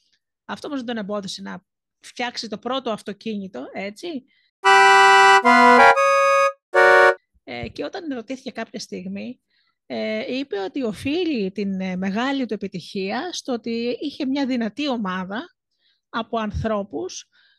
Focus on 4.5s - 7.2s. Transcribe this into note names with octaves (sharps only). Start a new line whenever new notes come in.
G4 B5 D6 E6 F#6
B3 B4 F5 C6
A#4 C#5 F5 G5 G#5 B5
C#5 D#6
F#4 A#4 C#5 D5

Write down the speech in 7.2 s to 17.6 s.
Ε, και όταν ρωτήθηκε κάποια στιγμή, ε, είπε ότι οφείλει την ε, μεγάλη του επιτυχία στο ότι είχε μια δυνατή ομάδα από ανθρώπους